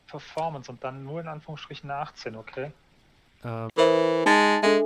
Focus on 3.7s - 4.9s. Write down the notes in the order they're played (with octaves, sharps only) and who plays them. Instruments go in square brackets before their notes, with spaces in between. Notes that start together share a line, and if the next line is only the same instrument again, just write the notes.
[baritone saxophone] E3 [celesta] A#4 C5 E5
[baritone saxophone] G#3 [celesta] D#4 A5 A6
[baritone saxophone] G#3 [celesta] D4 A4 E5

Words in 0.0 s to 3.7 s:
Performance und dann nur in Anführungsstrichen eine 18, okay? Ähm,